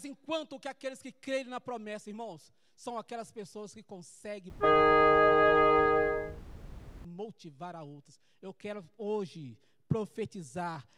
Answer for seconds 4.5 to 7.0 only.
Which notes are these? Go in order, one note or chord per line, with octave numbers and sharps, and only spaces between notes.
D#3 G#4